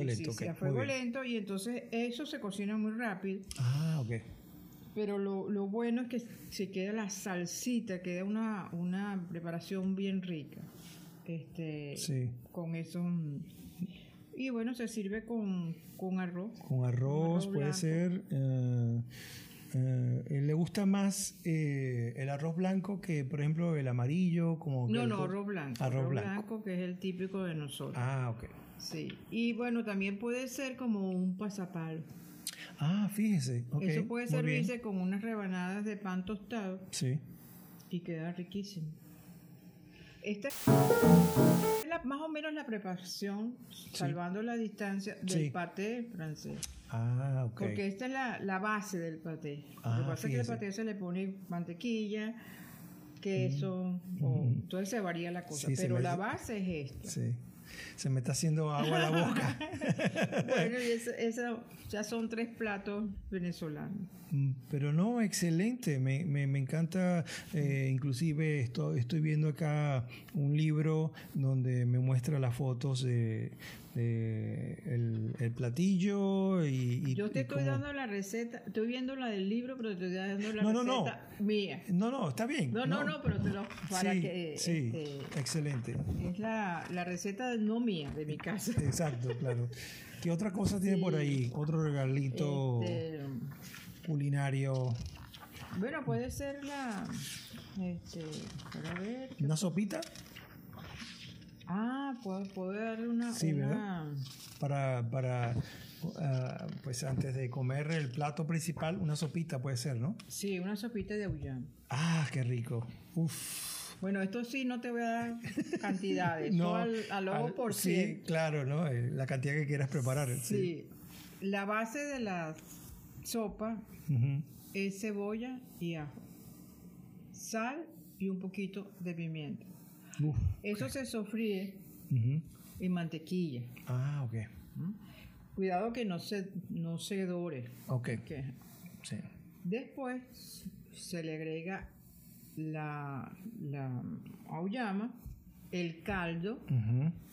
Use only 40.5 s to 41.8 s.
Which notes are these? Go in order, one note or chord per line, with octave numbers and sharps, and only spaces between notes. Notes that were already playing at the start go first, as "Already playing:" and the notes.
C#3 F#3 A3 F#4
A4
A#4
F2 D#3 A#3 D#4 A4
C#3 F3 A#3 D#4
A4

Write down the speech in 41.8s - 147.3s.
es la, más o menos la preparación, salvando la distancia, del Sí. paté francés. Ah, ok. Porque esta es la, la base del paté. Lo Ah, que pasa es que el paté se le pone mantequilla, queso, o, entonces se varía la cosa. Sí, pero me- la base es esta. Sí. Se me está haciendo agua a la boca. bueno, y esa, esa- ya son tres platos venezolanos. Mm, Pero no, excelente, me, me, me encanta, eh, inclusive estoy, estoy viendo acá un libro donde me muestra las fotos de, de el, el platillo y... y- Yo te estoy dando la receta, estoy viendo la del libro, pero te estoy dando la No, no, no. receta mía. No, no, está bien. No, no, no, pero te lo para sí, que sí, este, excelente. es la, la receta no mía, de mi casa. Exacto, claro. ¿Qué otra cosa tiene por ahí? Otro regalito Este, culinario. bueno, puede ser la este, para ver. ¿qué- ¿Una sopita? Ah, puedo, puedo darle una, Sí, una- Para, para ah, pues antes de comer el plato principal, una sopita puede ser, ¿no? sí, una sopita de auyán. Ah, qué rico. Uf. Bueno, esto sí no te voy a dar cantidades, no, al, al ojo por Sí, cien. claro, ¿no? Eh, La cantidad que quieras preparar. Sí. Sí. La base de la sopa es cebolla y ajo, sal y un poquito de pimienta. Uf. Eso se sofríe en mantequilla. Ah, ok. ¿m? Cuidado que no se, no se dore. Ok. que- Sí. Después se le agrega la, la auyama, el caldo